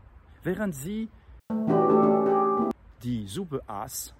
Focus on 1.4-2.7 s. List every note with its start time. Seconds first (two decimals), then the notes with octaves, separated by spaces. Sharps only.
1.50 A3
1.67 E3 C#4 D4 F#4 G4 B4
1.89 A3 D4 G4 A4
2.02 A3 C#4 D4 G4
2.26 G4 G#4
2.57 A#3 C4 E4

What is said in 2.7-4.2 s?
die Suppe aß,